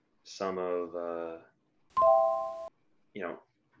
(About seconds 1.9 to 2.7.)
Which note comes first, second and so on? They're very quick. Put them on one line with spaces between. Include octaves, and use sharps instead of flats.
C6 E5 G5